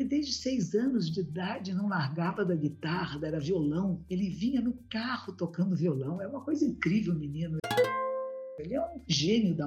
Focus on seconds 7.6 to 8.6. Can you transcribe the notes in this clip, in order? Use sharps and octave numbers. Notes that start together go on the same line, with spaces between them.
F5
G#4
B4
C5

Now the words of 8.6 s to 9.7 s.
Ele é um gênio da